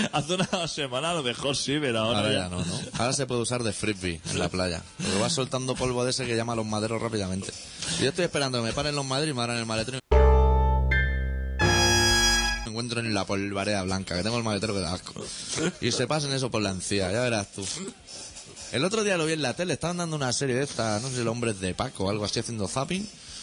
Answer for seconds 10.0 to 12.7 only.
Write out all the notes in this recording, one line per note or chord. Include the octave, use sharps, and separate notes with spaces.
C2 C3 G#4 A4 D5
G6 A6 C7
A#1 G2 A#2 F3 E4 G#5
G1